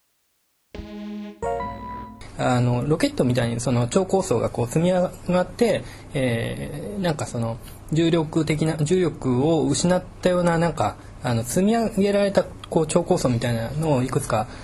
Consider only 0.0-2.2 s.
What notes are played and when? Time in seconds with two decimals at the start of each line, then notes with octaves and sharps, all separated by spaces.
0.75 G#3 E4 F4
1.42 B1 D#3 A#4 C#5 F5
1.60 G#1 A3 B5